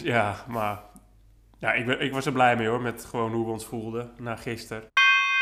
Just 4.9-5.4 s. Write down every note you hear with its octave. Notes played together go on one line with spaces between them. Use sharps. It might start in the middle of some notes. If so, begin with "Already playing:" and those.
C#6 G6 C7 D#7 G7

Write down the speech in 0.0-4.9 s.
ja, maar ja, ik, ben, ik was er blij mee hoor, met gewoon hoe we ons voelden na gisteren.